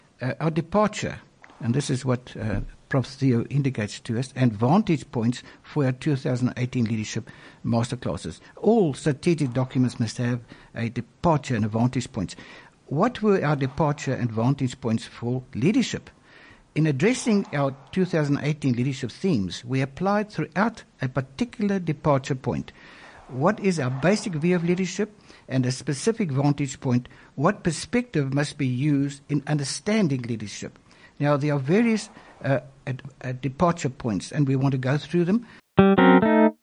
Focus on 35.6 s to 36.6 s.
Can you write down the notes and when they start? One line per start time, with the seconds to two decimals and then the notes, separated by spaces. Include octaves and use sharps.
35.79 G3
35.98 F#3 C4 C#4 A#4
36.22 A3 D#4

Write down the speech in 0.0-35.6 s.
our departure and this is what Prof. Indicates to us, and vantage points for our 2018 leadership masterclasses. All strategic documents must have a departure and a vantage points. What were our departure and vantage points for leadership? In addressing our 2018 leadership themes, we applied throughout a particular departure point. What is our basic view of leadership? And a specific vantage point, what perspective must be used in understanding leadership? Now, there are various uh, departure points, and we want to go through them.